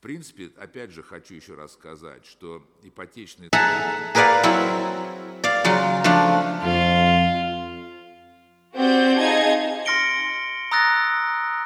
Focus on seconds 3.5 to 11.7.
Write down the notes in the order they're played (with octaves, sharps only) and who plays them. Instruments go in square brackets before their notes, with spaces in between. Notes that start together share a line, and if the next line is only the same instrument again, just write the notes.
[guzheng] G#4 A4 E5 F#5 A#5
G#4 A#4 B4 D5 F5 F#5
F#3 C4 E4
D5 F5
C#3 F#3 F4
F3 A3 D4 F4
[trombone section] F2 [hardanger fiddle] F4
[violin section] C4 F#4 G4 D5 F#5 G6
D#4 F4 G#4 D#5 A5 G#6
[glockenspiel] C6 F6 A#6 C#7 D7 G7
A#5 D#6 E6 F#6 A6 A#6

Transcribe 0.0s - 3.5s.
принципе, опять же, хочу еще раз сказать, что ипотечные